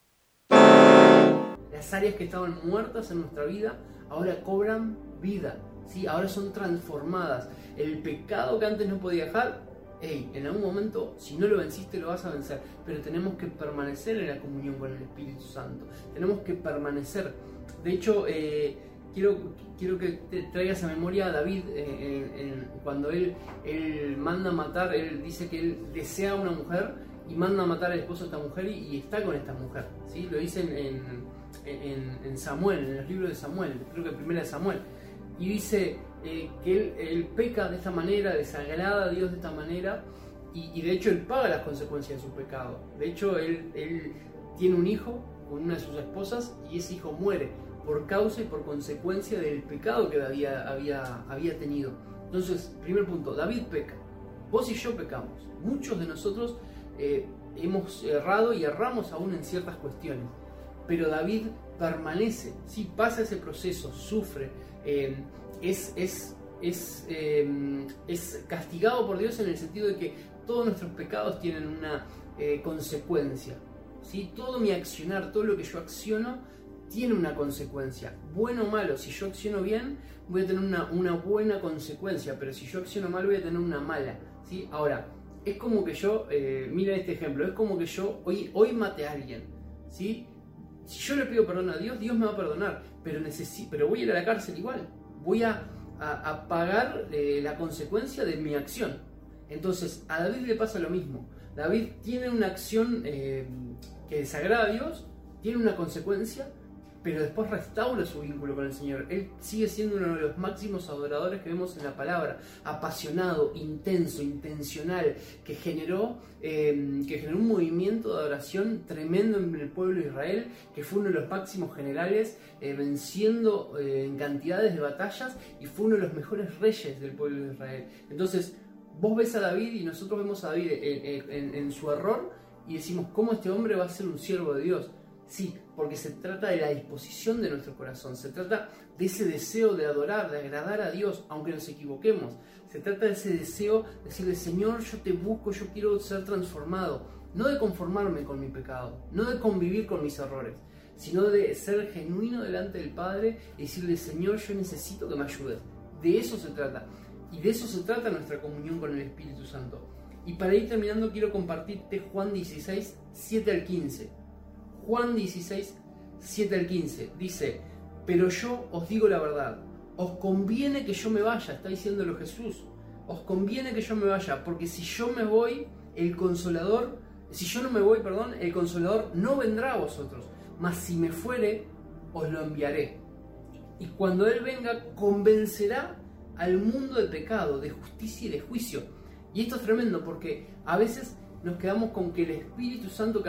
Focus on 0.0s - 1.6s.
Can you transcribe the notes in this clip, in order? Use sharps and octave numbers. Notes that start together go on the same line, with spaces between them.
B2 D#3 F#3 G3 A3 C4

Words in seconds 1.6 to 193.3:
Las áreas que estaban muertas en nuestra vida ahora cobran vida, ¿sí? ahora son transformadas. El pecado que antes no podía dejar, hey, en algún momento, si no lo venciste, lo vas a vencer, pero tenemos que permanecer en la comunión con el Espíritu Santo, tenemos que permanecer. De hecho, eh, quiero, quiero que te traigas a memoria a David, eh, cuando él, él manda a matar, él dice que él desea a una mujer y manda a matar al esposo de esta mujer y, está con esta mujer, ¿sí? Lo dice en, en, Samuel, en los libros de Samuel, creo que primera de Samuel, y dice eh, que él, peca de esta manera, desagrada a Dios de esta manera, y, de hecho él paga las consecuencias de su pecado. De hecho, él, él tiene un hijo con una de sus esposas y ese hijo muere por causa y por consecuencia del pecado que había, había tenido. Entonces, primer punto, David peca. Vos y yo pecamos. Muchos de nosotros eh, hemos errado y erramos aún en ciertas cuestiones. Pero David permanece, ¿sí? pasa ese proceso, sufre, eh, es, es, es, eh, es, castigado por Dios en el sentido de que todos nuestros pecados tienen una consecuencia. ¿sí? Todo mi accionar, todo lo que yo acciono, tiene una consecuencia. Bueno o malo, si yo acciono bien, voy a tener una, buena consecuencia, pero si yo acciono mal, voy a tener una mala. ¿sí? Ahora, es como que yo, eh, este ejemplo, es como que yo hoy, hoy mate a alguien. ¿sí? Si yo le pido perdón a Dios, Dios me va a perdonar, pero, necesito, pero voy a ir a la cárcel igual. Voy a, pagar eh, la consecuencia de mi acción. Entonces, a David le pasa lo mismo. David tiene una acción eh, que desagrada a Dios, tiene una consecuencia, pero después restaura su vínculo con el Señor. Él sigue siendo uno de los máximos adoradores que vemos en la palabra, apasionado, intenso, intencional, que generó, em, que generó un movimiento de adoración tremendo en el pueblo de Israel, que fue uno de los máximos generales, eh, venciendo eh, en cantidades de batallas y fue uno de los mejores reyes del pueblo de Israel. Entonces, vos ves a David y nosotros vemos a David en su error y decimos, ¿cómo este hombre va a ser un siervo de Dios? Sí, porque se trata de la disposición de nuestro corazón, se trata de ese deseo de adorar, de agradar a Dios, aunque nos equivoquemos. Se trata de ese deseo de decirle, Señor, yo te busco, yo quiero ser transformado. No de conformarme con mi pecado, no de convivir con mis errores, sino de ser genuino delante del Padre y decirle, Señor, yo necesito que me ayudes. De eso se trata. Y de eso se trata nuestra comunión con el Espíritu Santo. Y para ir terminando quiero compartirte Juan 16, 7 al 15 Juan 16, 7 al 15. Dice, pero yo os digo la verdad, os conviene que yo me vaya, está diciéndolo Jesús, os conviene que yo me vaya, porque si yo me voy, el consolador, si yo no me voy, perdón, el consolador no vendrá a vosotros, mas si me fuere, os lo enviaré. Y cuando Él venga, convencerá al mundo de pecado, de justicia y de juicio. Y esto es tremendo porque a veces nos quedamos con que el Espíritu Santo que